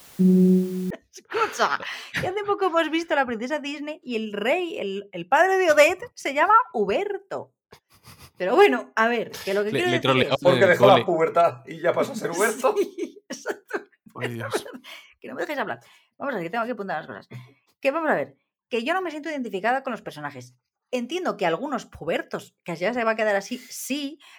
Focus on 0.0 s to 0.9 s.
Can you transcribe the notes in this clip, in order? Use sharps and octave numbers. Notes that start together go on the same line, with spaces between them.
F#3